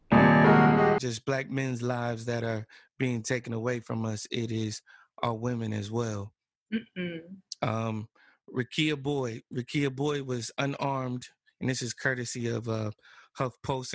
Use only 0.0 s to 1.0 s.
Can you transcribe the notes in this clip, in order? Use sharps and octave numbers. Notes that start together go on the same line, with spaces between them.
D#1 D#2 C3 D5 D#5 G#5
G#3 F#4 A#4
F#4 G4 D#5